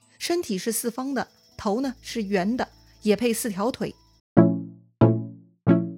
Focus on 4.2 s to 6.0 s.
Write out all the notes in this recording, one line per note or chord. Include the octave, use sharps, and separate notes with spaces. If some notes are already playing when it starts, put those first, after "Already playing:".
A#2 F3 A3 C#4 E4
A#2 F3 A3 C#4 E4
A#2 F3 A3 C#4 E4